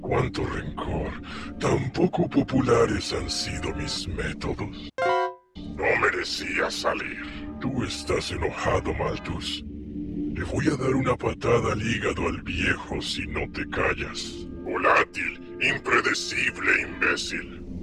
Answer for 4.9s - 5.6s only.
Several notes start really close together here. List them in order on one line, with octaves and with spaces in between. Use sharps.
C5 F5 F#4 B5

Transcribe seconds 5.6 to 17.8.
No merecía salir. Tú estás enojado, Malthus. Le voy a dar una patada al hígado al viejo si no te callas. Volátil, impredecible, imbécil.